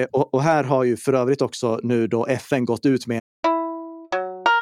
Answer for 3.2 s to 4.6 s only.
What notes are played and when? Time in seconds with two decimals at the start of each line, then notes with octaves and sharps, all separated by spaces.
3.44 E4
4.12 F#3
4.46 A#4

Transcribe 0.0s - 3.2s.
Det, och, och, här har ju för övrigt också nu då FN gått ut med